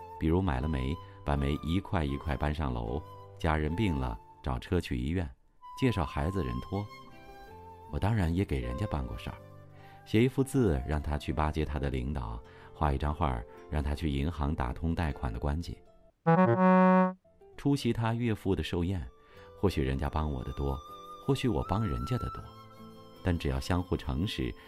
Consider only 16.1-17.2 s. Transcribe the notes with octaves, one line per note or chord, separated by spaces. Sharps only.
E3
F#3
A#2
F#3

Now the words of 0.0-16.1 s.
比如买了煤，把煤一块一块搬上楼；家人病了，找车去医院；介绍孩子人托。我当然也给人家办过事儿，写一幅字让他去巴结他的领导，画一张画让他去银行打通贷款的关节，